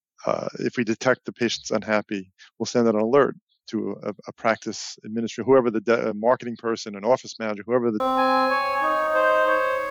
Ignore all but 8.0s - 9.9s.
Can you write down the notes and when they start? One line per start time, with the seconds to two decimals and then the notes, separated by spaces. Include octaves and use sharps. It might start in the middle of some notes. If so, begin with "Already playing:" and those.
Already playing: C4
8.17 G#5
8.50 C#5
8.82 D#4
9.14 C5
9.47 C#5